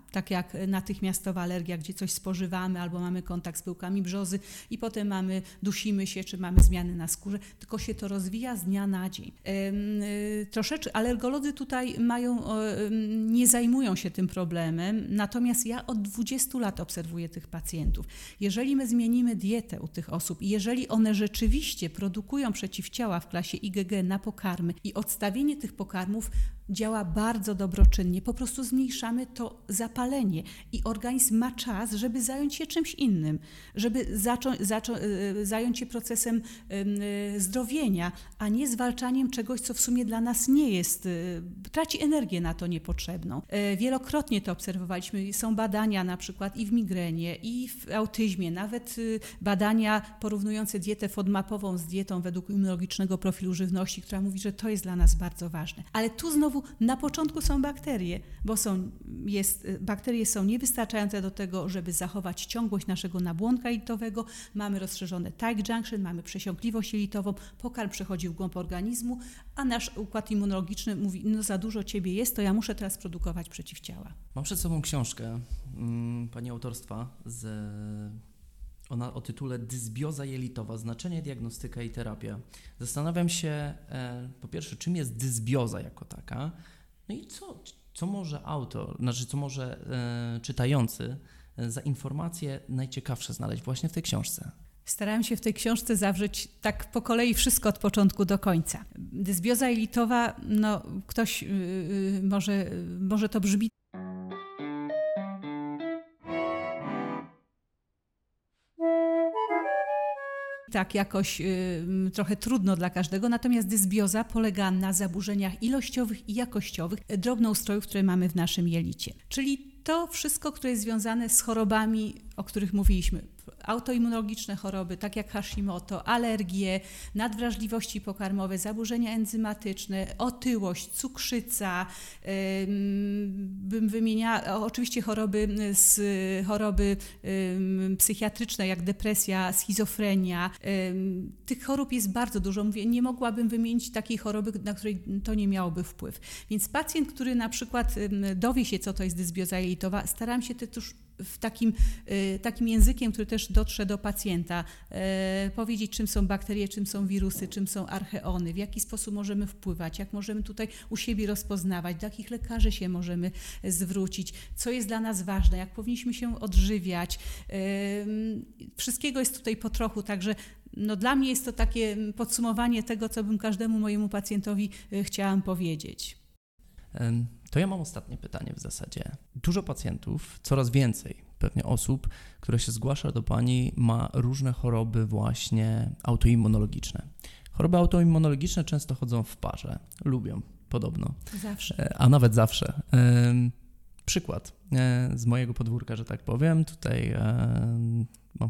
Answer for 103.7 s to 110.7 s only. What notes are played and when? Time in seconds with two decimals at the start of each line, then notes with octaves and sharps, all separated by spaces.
103.94 F#2
104.31 G4
104.59 D3
104.90 D#5
105.16 G3
105.43 D3
105.80 E4
106.26 E2 E3 E4 F#4 C#5 E5
106.81 D3 E3 G#3 B3 C#4 G4
108.80 E4 E5
109.34 A4 B5
109.48 E4 F4 G#4 F5
109.63 C#5 D5 G5
109.86 D5 G#5
110.15 C#5